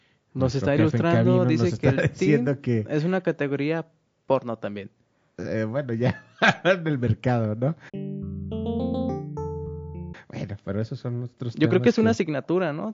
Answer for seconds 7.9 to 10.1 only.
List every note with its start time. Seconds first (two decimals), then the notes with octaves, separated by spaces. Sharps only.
7.94 D3 G3
8.22 F2
8.52 F2 A3
8.66 A#3
8.80 F3 C4
8.94 C4
9.09 D3 G4
9.37 E2 A4
9.66 E2
9.95 F3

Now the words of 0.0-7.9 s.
Nos está ilustrando, dice nos que el teen que es una categoría porno también. Eh, bueno, ya del mercado, ¿no?